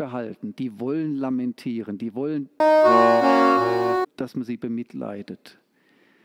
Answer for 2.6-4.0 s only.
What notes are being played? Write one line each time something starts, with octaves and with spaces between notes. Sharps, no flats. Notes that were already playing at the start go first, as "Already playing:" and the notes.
Already playing: D#4
A#2 F#4
A#3 C#4
A#2